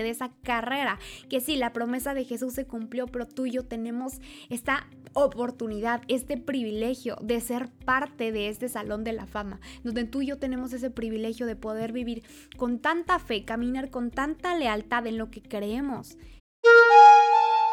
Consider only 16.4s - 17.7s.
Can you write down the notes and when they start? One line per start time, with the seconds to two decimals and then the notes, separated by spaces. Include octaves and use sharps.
16.64 A#4
16.89 G#5
17.32 A5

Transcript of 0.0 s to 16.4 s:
de esa carrera, que sí, la promesa de Jesús se cumplió, pero tú y yo tenemos esta oportunidad, este privilegio de ser parte de este salón de la fama, donde tú y yo tenemos ese privilegio de poder vivir con tanta fe, caminar con tanta lealtad en lo que creemos